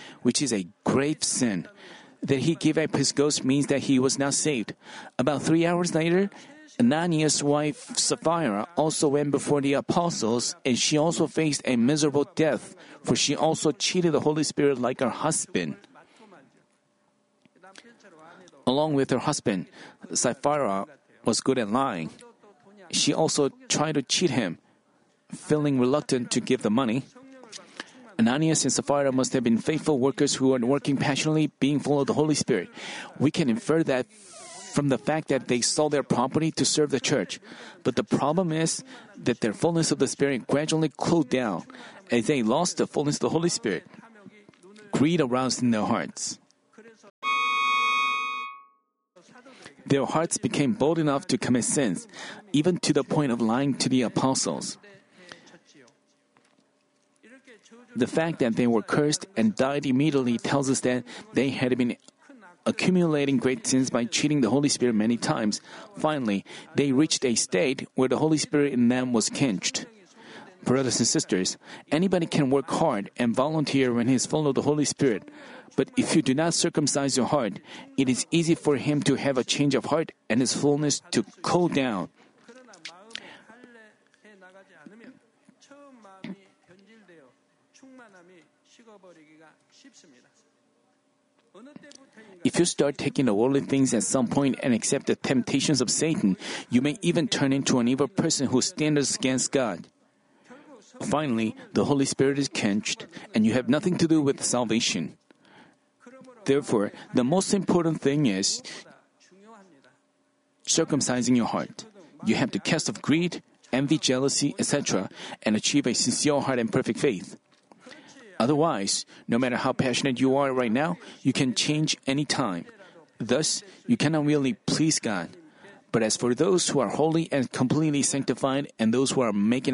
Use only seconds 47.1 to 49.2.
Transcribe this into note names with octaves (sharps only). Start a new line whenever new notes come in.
C#6 D#6